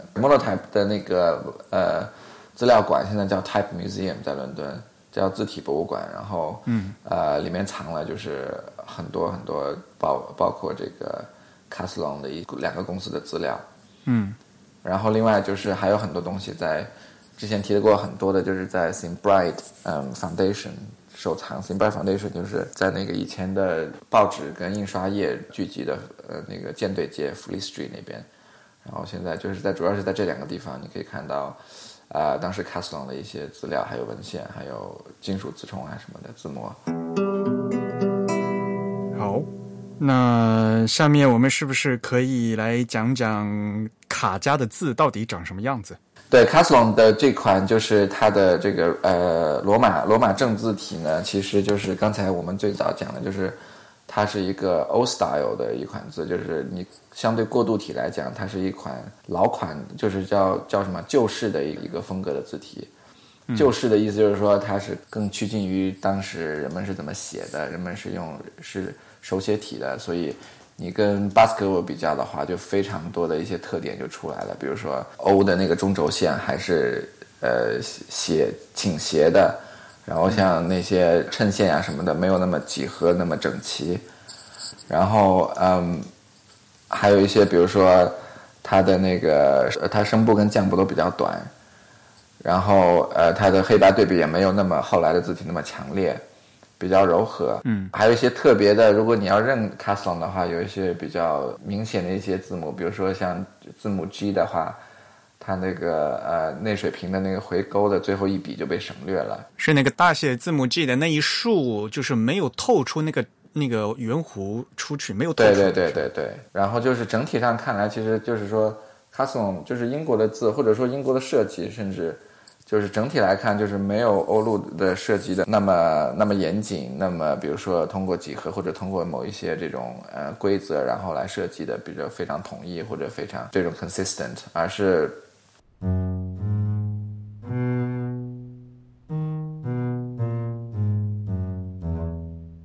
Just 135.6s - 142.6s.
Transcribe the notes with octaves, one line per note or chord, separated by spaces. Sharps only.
F#2
G#2
B2
D#3
B2
A#2
G#2
F#2
E2